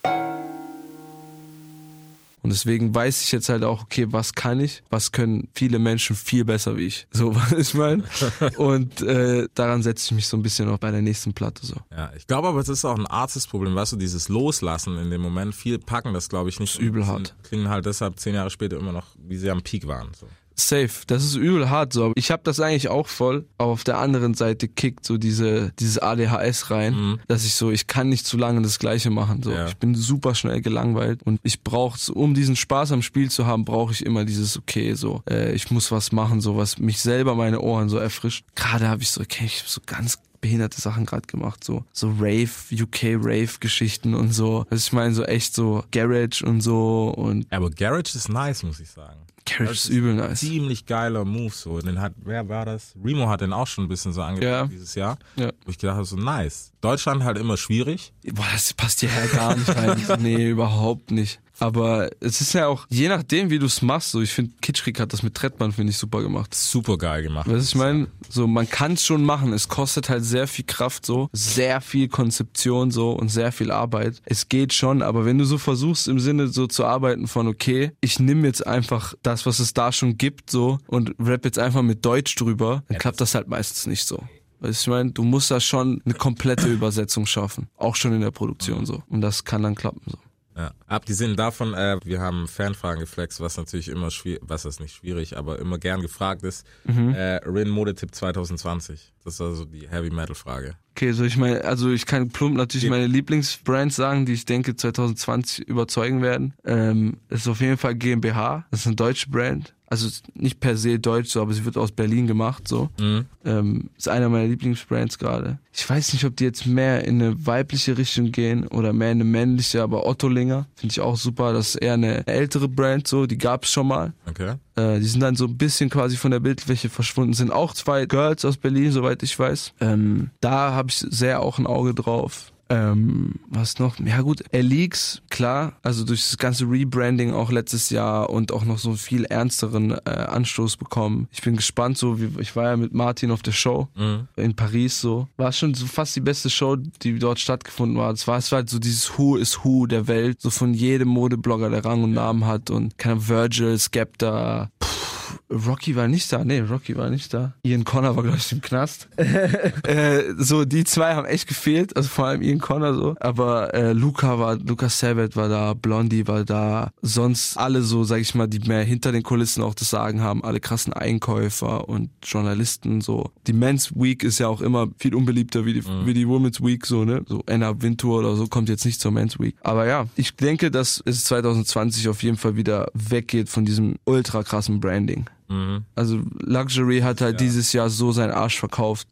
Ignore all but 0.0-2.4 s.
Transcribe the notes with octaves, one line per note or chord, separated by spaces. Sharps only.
D#3 C#4 E4 F#5